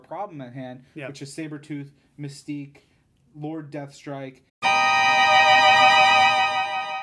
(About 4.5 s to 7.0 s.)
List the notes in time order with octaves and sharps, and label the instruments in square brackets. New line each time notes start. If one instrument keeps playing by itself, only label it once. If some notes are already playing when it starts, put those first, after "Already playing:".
[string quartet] D#5 G5 A#5 B5 D#6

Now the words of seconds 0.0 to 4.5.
problem at hand, Yeah. which is Sabretooth, Mystique, Lord Deathstrike,